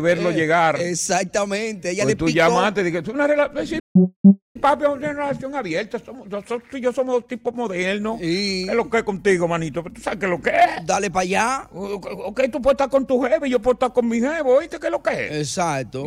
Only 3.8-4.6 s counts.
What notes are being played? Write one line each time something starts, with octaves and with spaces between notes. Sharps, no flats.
F#3
G3